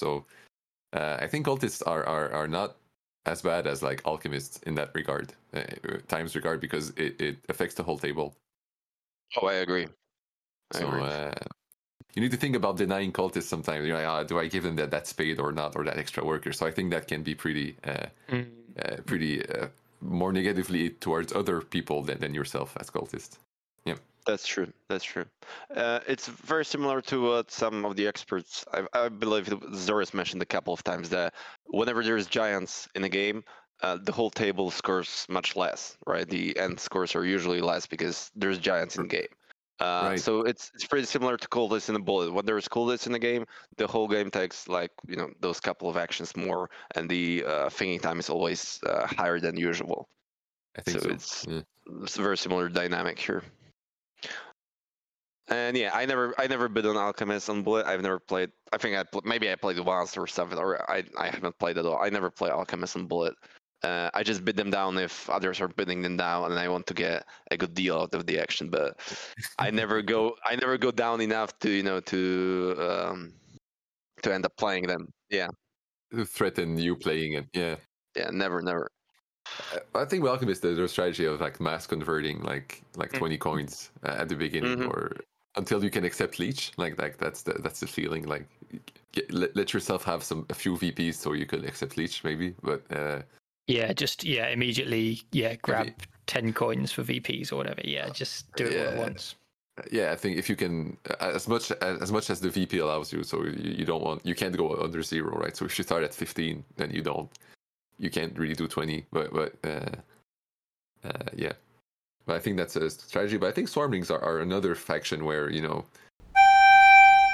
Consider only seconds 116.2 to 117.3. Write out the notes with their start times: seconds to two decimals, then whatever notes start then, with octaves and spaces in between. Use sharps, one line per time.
116.36 G5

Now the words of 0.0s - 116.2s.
So uh, I think cultists are, are are not as bad as like alchemists in that regard, uh, times regard, because it, it affects the whole table. Oh, I agree. I so agree. Uh, you need to think about denying cultists sometimes. You know, uh, do I give them that, that spade or not, or that extra worker? So I think that can be pretty, uh, mm. pretty uh, more negatively towards other people than, than yourself as cultist. That's true. That's true. Uh, it's very similar to what some of the experts, I, I believe Zoras mentioned a couple of times, that whenever there's giants in a game, uh, the whole table scores much less, right? The end scores are usually less because there's giants in the game. Uh, right. So it's it's pretty similar to cultists in a bullet. When there's cultists in the game, the whole game takes like you know those couple of actions more, and the uh, thinking time is always uh, higher than usual. I think so. so. It's yeah. it's a very similar dynamic here. And yeah, I never, I never bid on Alchemist on Bullet. I've never played. I think I maybe I played once or something, or I, I haven't played at all. I never play Alchemist on Bullet. Uh, I just bid them down if others are bidding them down, and I want to get a good deal out of the action. But I never go, I never go down enough to you know to um, to end up playing them. Yeah, to threaten you playing it. Yeah, yeah, never, never. I think welcome is the, the strategy of like mass converting like like mm. 20 coins at the beginning mm-hmm. or until you can accept leech like like that's the that's the feeling like get, let, let yourself have some a few vps so you can accept leech maybe but uh, yeah just yeah immediately yeah grab maybe. 10 coins for vps or whatever yeah just do it yeah. all at once yeah i think if you can as much as much as the vp allows you so you, you don't want you can't go under zero right so if you start at 15 then you don't you can't really do 20 but but uh, uh, yeah but I think that's a strategy. But I think Swarmlings are, are another faction where you know